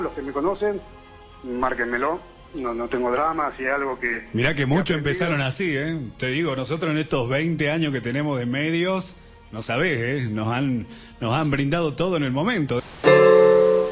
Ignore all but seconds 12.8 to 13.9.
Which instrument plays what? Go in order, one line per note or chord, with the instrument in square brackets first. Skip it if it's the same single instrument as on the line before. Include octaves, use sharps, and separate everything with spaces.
[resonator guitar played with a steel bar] D3 F#3 A4 C5